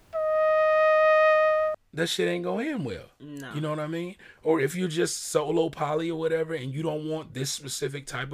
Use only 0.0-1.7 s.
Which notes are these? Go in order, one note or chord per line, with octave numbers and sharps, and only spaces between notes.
D#5